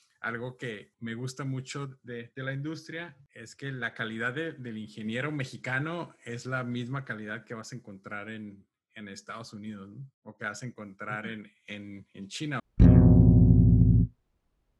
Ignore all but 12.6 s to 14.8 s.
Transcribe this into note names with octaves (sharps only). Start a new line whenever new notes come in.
A1 F2 B2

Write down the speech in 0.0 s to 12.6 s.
Algo que me gusta mucho de, la industria es que la calidad del ingeniero mexicano es la misma calidad que vas a encontrar en, Estados Unidos o que vas a encontrar en, en, China.